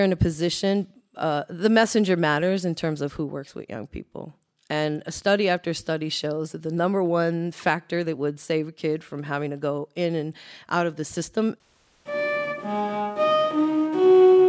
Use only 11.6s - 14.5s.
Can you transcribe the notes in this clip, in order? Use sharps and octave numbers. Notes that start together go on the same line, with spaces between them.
D5
G#3
D#5
D#4
F#4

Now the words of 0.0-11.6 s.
in a position. Uh, the messenger matters in terms of who works with young people. And a study after study shows that the number one factor that would save a kid from having to go in and out of the system